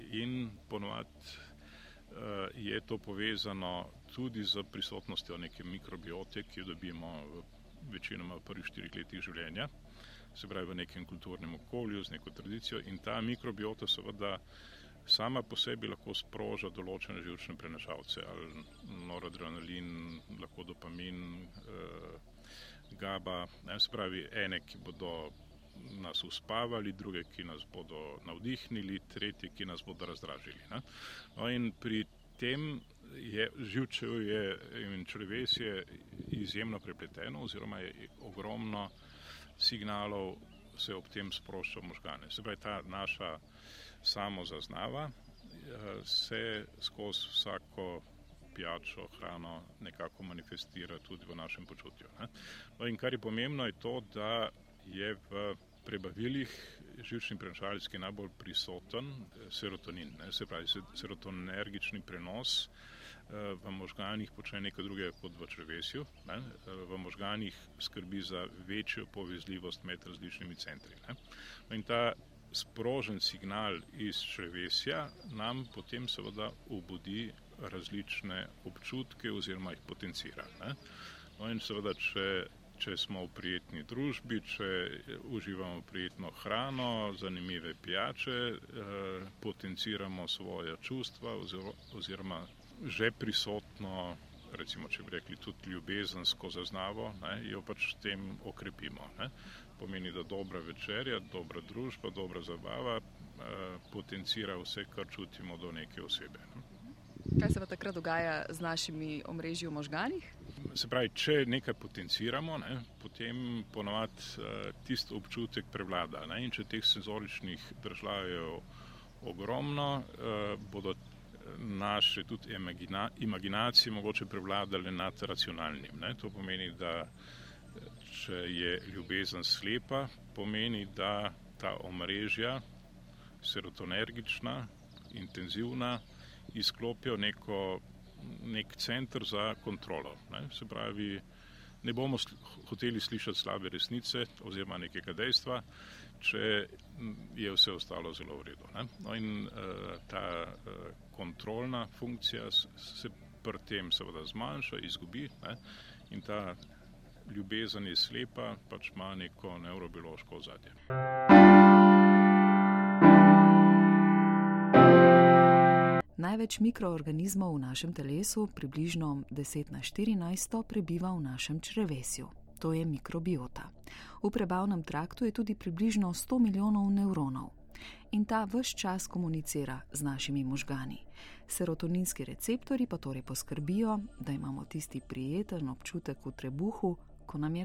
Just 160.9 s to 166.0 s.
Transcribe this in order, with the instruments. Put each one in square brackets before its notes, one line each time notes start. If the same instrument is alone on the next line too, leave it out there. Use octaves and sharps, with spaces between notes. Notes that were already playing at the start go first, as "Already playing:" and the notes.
Already playing: [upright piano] C3
G3 D4 F4
E3 G3 D4
C3 F3 C4 G4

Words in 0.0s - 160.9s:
In ponovadi uh, je to povezano tudi z prisotnostjo neke mikrobiote, ki jo dobimo v večinoma v prvih štirih letih življenja, se pravi v nekem kulturnem okolju, z neko tradicijo. In ta mikrobiota seveda sama po sebi lahko sproža določene živčne prenašalce, ali noradrenalin, lahko dopamin, eh, GABA, ne, spravi ene, ki bodo nas uspavali, druge, ki nas bodo navdihnili, tretje, ki nas bodo razdražili. No, in pri tem je živčevje in črvesje izjemno prepleteno, oziroma je ogromno signalov se ob tem sprošča možgane. Se pravi, ta naša samozaznava eh, se skozi vsako pijačo, hrano nekako manifestira tudi v našem počutju. No in kar je pomembno, je to, da je v prebavilih žilčni prenašalec, ki je najbolj prisoten, eh, serotonin, ne? se pravi serotoninergični prenos eh, v možganjih počne nekaj drugega kot v črvesju. Ne? Eh, v možganjih skrbi za večjo povezljivost med različnimi centri. Ne? No in ta sprožen signal iz črvesja nam potem seveda obudi različne občutke oziroma jih potencira. Ne? No in seveda, če če smo v prijetni družbi, če uživamo prijetno hrano, zanimive pijače, eh, potenciramo svoje čustva oziroma že prisotno, recimo, če bi rekli tudi ljubezensko zaznavo, ne, jo pač s tem okrepimo. Ne. Pomeni, da dobra večerja, dobra družba, dobra zabava eh, potencira vse, kar čutimo do neke osebe. Ne. Kaj se pa takrat dogaja z našimi omrežji v možganjih? Se pravi, če nekaj potenciramo, ne, potem ponovadi uh, tisti občutek prevlada. Ne, če teh senzoričnih držav je ogromno, uh, bodo naše tudi imagina, imaginacije mogoče prevladale nad racionalnim. Ne. To pomeni, da če je ljubezen slepa, pomeni, da ta omrežja, serotonergična, intenzivna, izklopijo neko, nek center za kontrolo. Ne? Se pravi, ne bomo sl hoteli slišati slabe resnice oziroma nekega dejstva, če je vse ostalo zelo v redu. Ne? No in uh, ta uh, kontrolna funkcija se pri tem seveda zmanjša, izgubi ne? in ta ljubezen je slepa, pač ima neko neurobiološko ozadje.